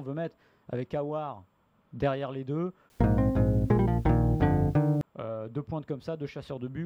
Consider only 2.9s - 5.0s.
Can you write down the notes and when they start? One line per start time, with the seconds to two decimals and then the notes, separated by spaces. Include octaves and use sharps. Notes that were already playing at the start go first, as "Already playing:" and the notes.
3.00 A#1 G#2 A#3
3.18 C4
3.35 A#1 G#2
3.70 A#2 G#3
3.75 A#1 G3
3.88 F3
4.05 A#1 A#2 D#3
4.40 G1 F2 D3
4.75 D3 D#3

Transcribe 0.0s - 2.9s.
veut mettre avec Awar derrière les deux.